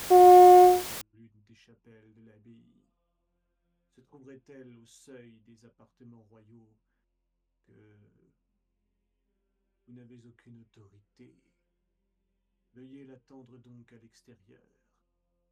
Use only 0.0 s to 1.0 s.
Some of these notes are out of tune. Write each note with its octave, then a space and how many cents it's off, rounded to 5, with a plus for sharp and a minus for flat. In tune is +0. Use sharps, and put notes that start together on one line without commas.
F#4 -40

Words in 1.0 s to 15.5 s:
l'une des chapelles de l'abbaye. Se trouverait-elle au seuil des appartements royaux que vous n'avez aucune autorité? Veuillez l'attendre donc à l'extérieur.